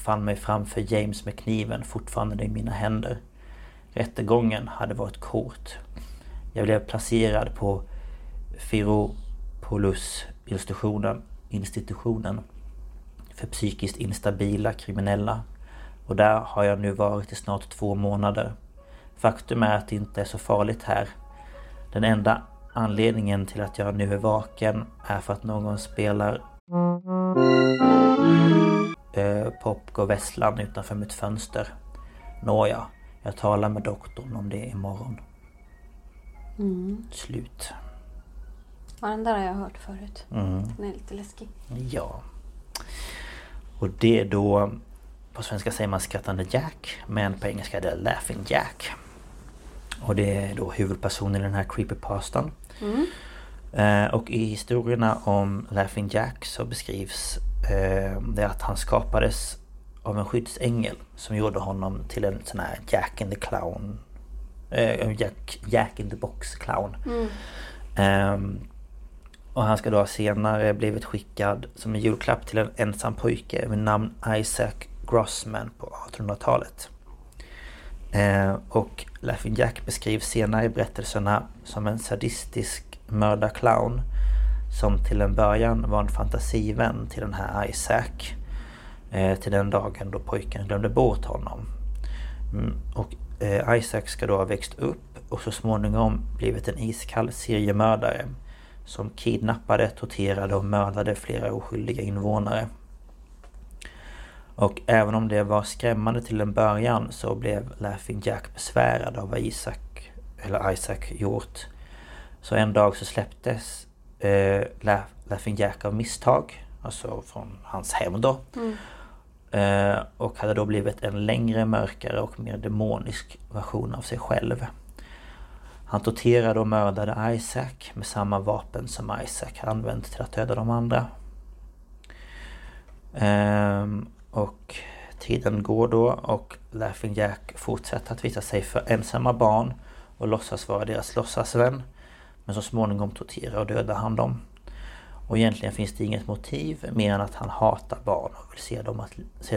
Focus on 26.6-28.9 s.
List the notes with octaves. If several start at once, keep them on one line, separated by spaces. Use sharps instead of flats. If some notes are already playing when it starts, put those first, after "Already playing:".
F3
F#3
C3 F4 F6 B6
A#1 C4 A4
A2 E3 C#4 E4 G#6
G#3 D#4 D6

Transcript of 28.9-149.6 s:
eh, Popko Vesslan utanför mitt fönster. Nåja, jag talar med doktorn om det imorgon. Mm. Slut. Ja, den där har jag hört förut. Mm. Den är lite läskig. Ja. Och det är då... På svenska säger man skrattande Jack. Men på engelska är det Laughing Jack. Och det är då huvudpersonen i den här creepypastan. Mm. Eh, och i historierna om Laughing Jack så beskrivs eh, det att han skapades av en skyddsängel som gjorde honom till en sån här Jack in the Clown eh, Jack, Jack in the Box Clown. Ehm, och han ska då senare blivit skickad som en julklapp till en ensam pojke med namn Isaac Grossman på 1800-talet. Eh, och Laughing Jack beskrivs senare i berättelserna som en sadistisk mördarclown som till en början var en fantasivän till den här Isaac. Eh, till den dagen då pojken glömde bort honom. Mm, och eh, Isaac ska då ha växt upp och så småningom blivit en iskall seriemördare som kidnappade, torterade och mördade flera oskyldiga invånare. Och även om det var skrämmande till en början så blev Laughing Jack besvärad av vad Isaac, eller Isaac gjort. Så en dag så släpptes eh, Laugh- Laughing Jack av misstag, alltså från hans hem då. Eh, och hade då blivit en längre, mörkare och mer demonisk version av sig själv. Han torterade och mördade Isaac med samma vapen som Isaac använt till att döda de andra. Ehm, och tiden går då och Laughing Jack fortsätter att visa sig för ensamma barn och låtsas vara deras låtsasvän. Men så småningom torterar och dödar han dem. Och egentligen finns det inget motiv mer än att han hatar barn och vill se dem, att, se